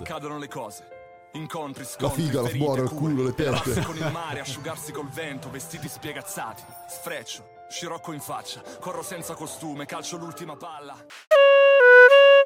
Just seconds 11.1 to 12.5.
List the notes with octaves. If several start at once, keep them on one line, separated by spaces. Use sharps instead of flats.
D#5
C#5
B4
C#5